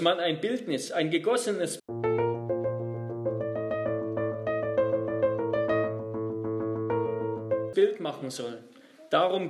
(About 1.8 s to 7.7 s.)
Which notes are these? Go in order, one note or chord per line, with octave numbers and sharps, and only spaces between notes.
A#2
A#2 A4
A#2 A#4
A#2
A#2 C5
A#2 C5
A#2
A#2
A#2
A2 C5
A2 D5
A2 D#5
A2 D#5
A2 D5
A2
A2 D5
A2
A2 D#5
A2 D5
A2 C5
A2 C5
A2 D5
A2 C5
A2 A#4
A2 D5
A2 D#5
A2
A2
A2
A2
A2
A2
A2
A2 A#4
A2
A2
A2
A2 C5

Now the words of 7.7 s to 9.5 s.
Bild machen soll. Darum